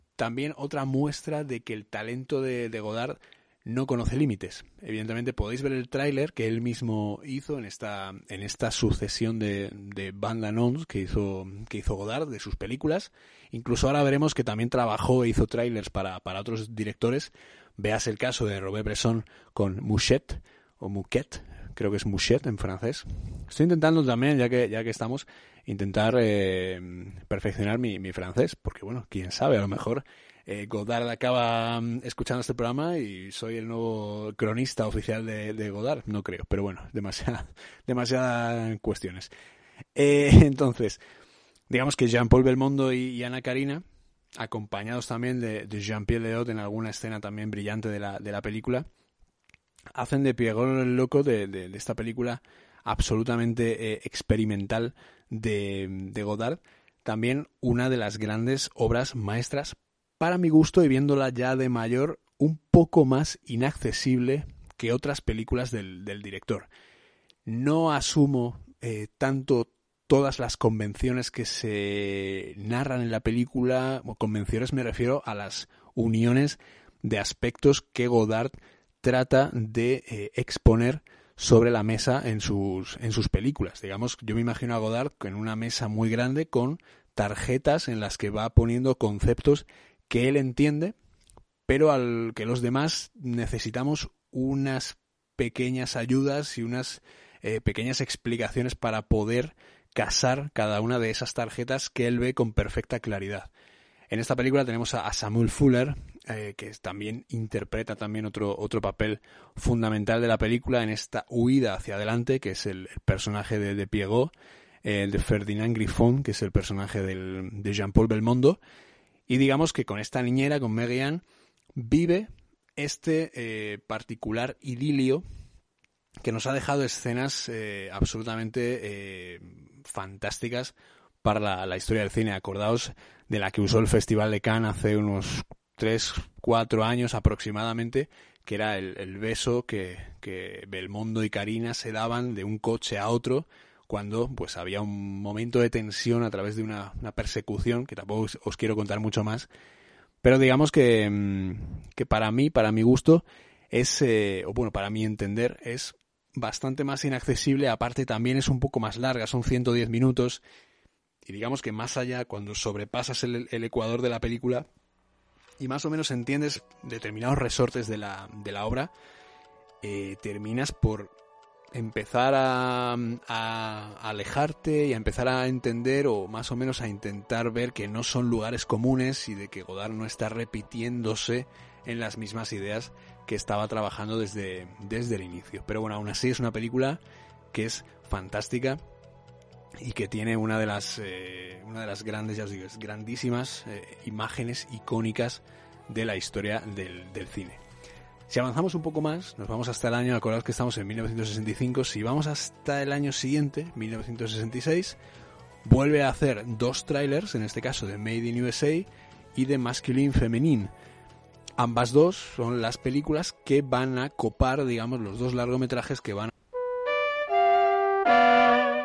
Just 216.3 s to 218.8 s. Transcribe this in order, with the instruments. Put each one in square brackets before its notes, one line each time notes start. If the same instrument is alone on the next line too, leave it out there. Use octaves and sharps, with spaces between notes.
[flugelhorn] B4
[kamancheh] D5
[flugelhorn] G4 [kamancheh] F5
[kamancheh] B3 D5 [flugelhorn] F5